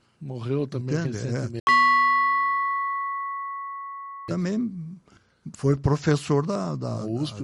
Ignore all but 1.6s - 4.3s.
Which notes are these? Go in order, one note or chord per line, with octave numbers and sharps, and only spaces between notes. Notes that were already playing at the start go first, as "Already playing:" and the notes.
C#6 B6